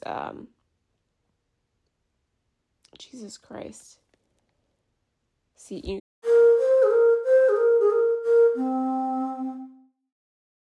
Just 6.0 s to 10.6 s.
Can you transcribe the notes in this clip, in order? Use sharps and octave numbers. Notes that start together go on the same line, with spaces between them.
A#4
C5
G#4
A#4
C5
G#4
A#4
G#4
A#4
A#4
C4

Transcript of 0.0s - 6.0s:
um, Jesus Christ. See, you